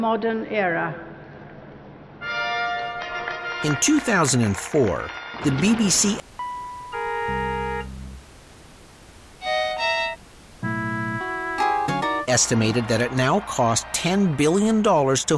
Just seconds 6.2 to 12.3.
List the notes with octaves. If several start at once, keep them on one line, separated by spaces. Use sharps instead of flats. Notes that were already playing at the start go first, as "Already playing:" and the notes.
B5
G#4 A#4 A#5
C2
D#5 F#5
E5 A#5
B1 A2 E4
F#4
G4 G#4 C5
D3 F#3 C#4 C#5 F5 G#5
D#4 E4 F#4 A#4 D5 A#5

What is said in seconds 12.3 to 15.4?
estimated that it now cost $10 billion to